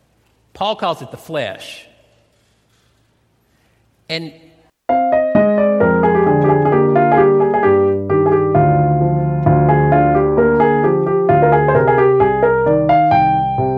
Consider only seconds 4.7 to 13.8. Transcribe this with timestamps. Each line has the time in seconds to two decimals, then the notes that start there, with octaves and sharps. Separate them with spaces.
4.89 C4 F5
5.12 D#5
5.35 G#3 D#5
5.58 D5
5.80 F2 A#4
6.03 G#4
6.15 G4
6.26 D3 G#4
6.44 G4
6.49 G#4
6.65 G#4
6.72 A#3 G4
6.96 F4
7.12 G#4
7.17 G3 G4
7.40 G#4
7.54 G#4
7.63 G2 G4
8.09 D#3 G4
8.26 G#4
8.32 G4
8.55 D2 F4
9.01 F3
9.46 D2 F4
9.69 G#4
9.92 D3 F4
10.15 G4
10.37 A#3 A#4
10.60 G#4
10.84 F3 G4
11.06 G4
11.29 D2 F4
11.42 A#4
11.52 G#4
11.68 C5
11.74 C3 A#4
11.87 G#4
11.98 G4
12.20 C2 G#4
12.43 A#4
12.66 D#3 D5
12.89 F5
13.11 C2 G5
13.58 C3